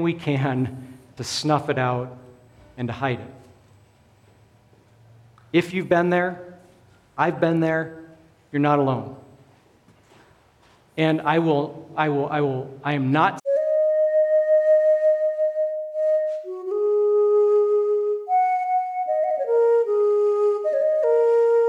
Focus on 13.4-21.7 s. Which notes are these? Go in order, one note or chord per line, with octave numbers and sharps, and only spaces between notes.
C#5
D#5
D#5
F#4
F#4
G#4
F#5
F#5
D#5
F#5
D#5
C#5
A#4
G#4
D#5
C#5
D#5
A#4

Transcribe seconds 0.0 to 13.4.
we can to snuff it out and to hide it. If you've been there, I've been there, you're not alone. And I will, I will, I will, I am not